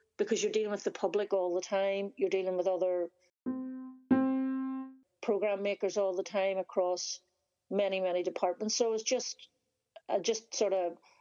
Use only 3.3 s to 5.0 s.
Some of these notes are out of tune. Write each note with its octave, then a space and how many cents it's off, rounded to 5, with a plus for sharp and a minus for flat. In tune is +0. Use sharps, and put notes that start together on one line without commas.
C4 -20
C4 +15